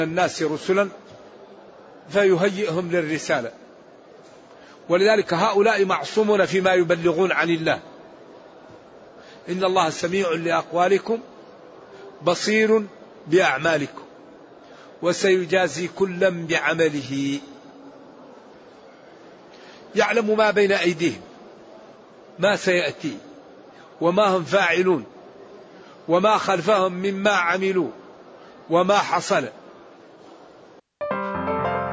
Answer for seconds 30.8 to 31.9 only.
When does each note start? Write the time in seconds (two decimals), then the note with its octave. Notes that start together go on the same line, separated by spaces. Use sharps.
31.01 D5
31.11 G3 C5
31.34 F2
31.47 A4 D5
31.59 C3
31.64 C5 F5
31.75 C5